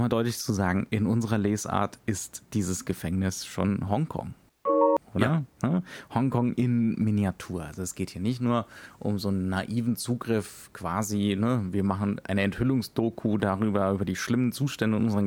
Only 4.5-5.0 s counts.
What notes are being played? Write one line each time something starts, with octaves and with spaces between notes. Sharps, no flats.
D#4 A#4 C#5 C#6
A#5